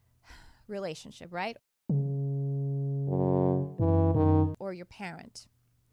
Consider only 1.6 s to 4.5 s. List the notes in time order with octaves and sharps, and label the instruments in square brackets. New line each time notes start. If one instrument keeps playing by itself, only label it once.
[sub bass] C#3
[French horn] F#2
[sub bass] F#2 [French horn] E3
[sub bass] F#2 [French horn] D#3